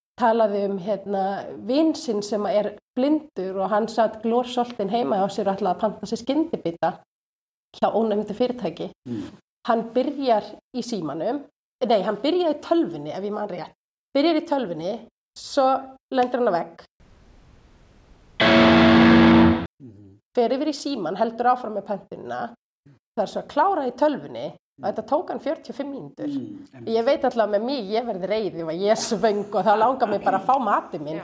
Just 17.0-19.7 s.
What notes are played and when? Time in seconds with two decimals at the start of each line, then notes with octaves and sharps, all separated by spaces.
18.41 F2 A#3 E4 G#4 C#5 E5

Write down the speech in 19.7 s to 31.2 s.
Mhm. fer yfir í síman, heldur áfram með pöntunina, það er svo að klára í tölfunni og þetta tók hann 45 mínútur. Mm. Ég veit alltaf með mig, ég verði reyði og ég er svöng og þá langar mig bara að fá matið minn, Já.